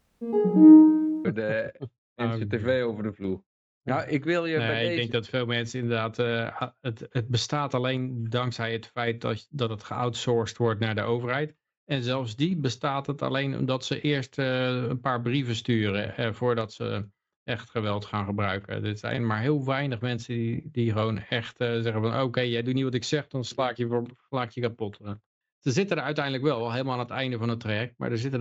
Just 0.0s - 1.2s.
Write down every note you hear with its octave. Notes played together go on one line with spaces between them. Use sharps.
A#3
G#4
F#3
D#4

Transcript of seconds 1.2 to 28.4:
we de NCTV over de vloer. Nou, ik wil je nee, bij ik deze... denk dat veel mensen inderdaad, uh, het, het bestaat alleen dankzij het feit dat, dat het geoutsourced wordt naar de overheid. En zelfs die bestaat het alleen omdat ze eerst uh, een paar brieven sturen uh, voordat ze echt geweld gaan gebruiken. Er zijn maar heel weinig mensen die, die gewoon echt zeggen van oké, jij doet niet wat ik zeg, dan sla ik je, sla je kapot. Ze zitten er uiteindelijk wel, helemaal aan het einde van het traject. Maar er zitten